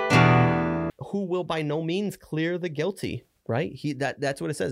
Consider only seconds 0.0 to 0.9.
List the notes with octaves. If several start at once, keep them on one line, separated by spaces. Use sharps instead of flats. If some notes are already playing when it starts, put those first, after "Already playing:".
Already playing: A3 G4 B4
E2 B2 B3 D4